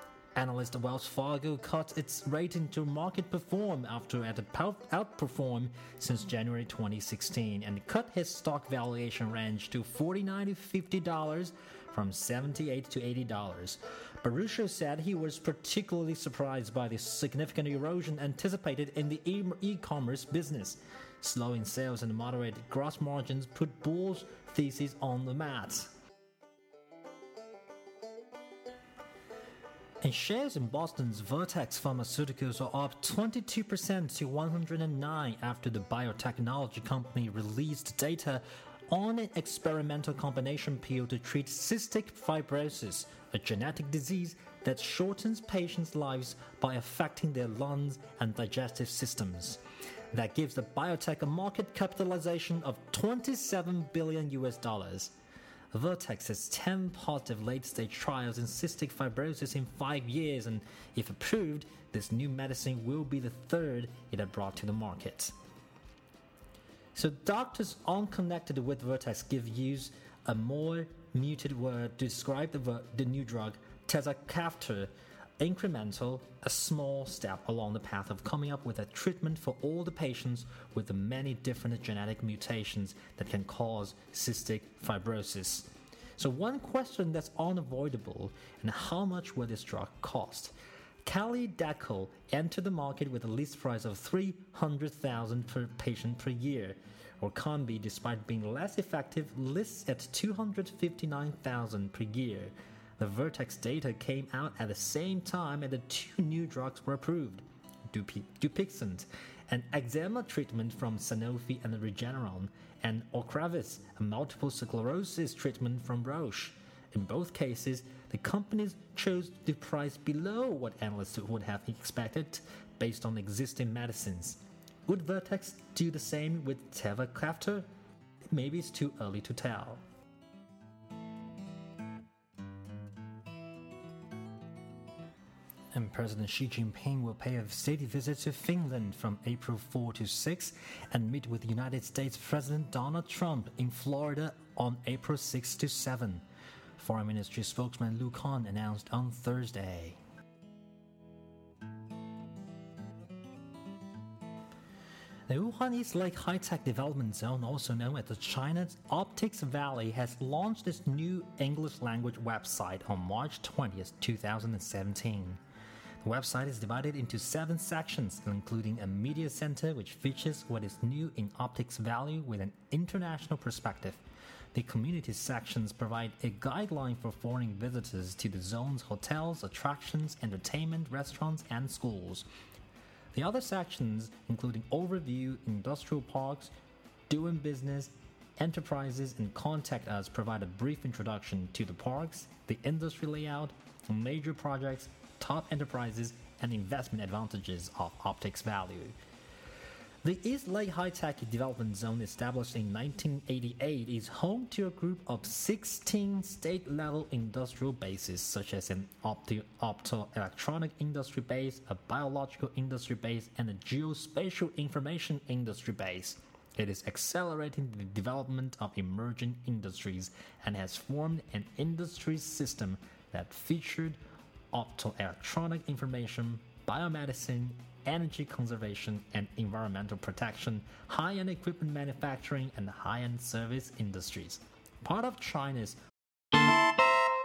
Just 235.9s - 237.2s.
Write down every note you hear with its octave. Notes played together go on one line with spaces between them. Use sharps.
D3 A#3 A4 A5 C6
E4
C5 E5 A#5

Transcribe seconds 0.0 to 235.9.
Analyst Wells Fargo cut its rating to market perform after it outperformed since January 2016 and cut his stock valuation range to 49 to $50 from 78 to $80. Boruchow said he was particularly surprised by the significant erosion anticipated in the e commerce business. Slowing sales and moderate gross margins put Bull's thesis on the mat. And shares in Boston's Vertex Pharmaceuticals are up 22% to 109 after the biotechnology company released data on an experimental combination pill to treat cystic fibrosis, a genetic disease that shortens patients' lives by affecting their lungs and digestive systems. That gives the biotech a market capitalization of 27 billion US dollars. Vertex has 10 positive late stage trials in cystic fibrosis in five years, and if approved, this new medicine will be the third it had brought to the market. So, doctors unconnected with Vertex give use a more muted word to describe the, the new drug, tezacaftor, incremental, a small step along the path of coming up with a treatment for all the patients with the many different genetic mutations that can cause cystic fibrosis. So, one question that's unavoidable and how much will this drug cost? Kalydeco entered the market with a list price of 300,000 per patient per year. Or Orkambi, despite being less effective, lists at 259,000 per year. The Vertex data came out at the same time and the two new drugs were approved. Dupixent, an eczema treatment from Sanofi and Regeneron, and Ocrevus, a multiple sclerosis treatment from Roche. In both cases, the companies chose the price below what analysts would have expected based on existing medicines. Would Vertex do the same with Tezacaftor? Maybe it's too early to tell. And President Xi Jinping will pay a state visit to Finland from April 4 to 6 and meet with United States President Donald Trump in Florida on April 6 to 7. Foreign Ministry spokesman Lu Kang announced on Thursday. The Wuhan East Lake High Tech Development Zone, also known as the China's Optics Valley, has launched its new English language website on March 20, 2017. The website is divided into seven sections, including a media center which features what is new in Optics Valley with an international perspective. The community sections provide a guideline for foreign visitors to the zone's hotels, attractions, entertainment, restaurants, and schools. The other sections, including overview, industrial parks, doing business, enterprises, and contact us, provide a brief introduction to the parks, the industry layout, major projects, top enterprises and investment advantages of Optics Valley. The East Lake High Tech Development Zone, established in 1988, is home to a group of 16 state level industrial bases, such as an opto- optoelectronic industry base, a biological industry base, and a geospatial information industry base. It is accelerating the development of emerging industries and has formed an industry system that featured optoelectronic information, biomedicine, energy conservation and environmental protection, high end equipment manufacturing, and high end service industries. Part of China's